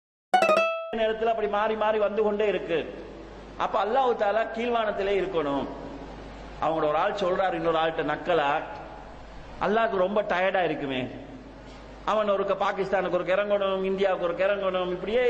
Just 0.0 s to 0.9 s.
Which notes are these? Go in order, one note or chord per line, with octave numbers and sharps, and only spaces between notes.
F#5
E5
D#5
E5